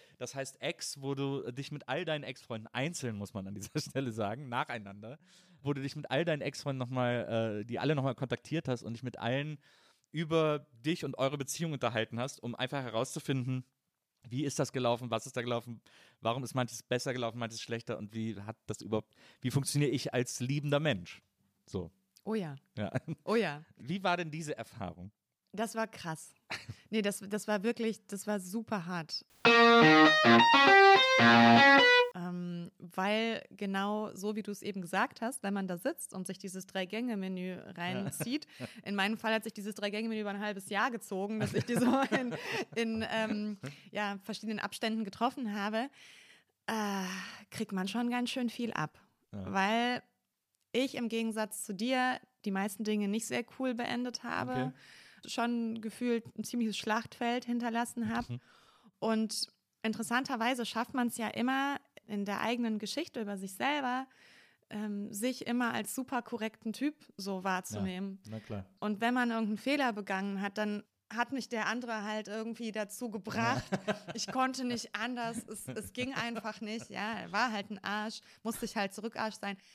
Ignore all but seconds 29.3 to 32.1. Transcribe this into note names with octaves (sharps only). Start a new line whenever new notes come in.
A#3
D#3
D#5
A#2
A#5
C#4
G4
C5
A#2
C#4
B4